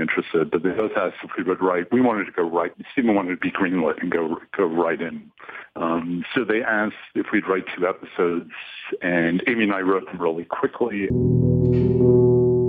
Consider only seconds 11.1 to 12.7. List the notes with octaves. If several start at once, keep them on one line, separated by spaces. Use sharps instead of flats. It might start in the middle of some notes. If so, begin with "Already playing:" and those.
Already playing: E1 E2 B2 G3
E1
E2
B2
G3
B2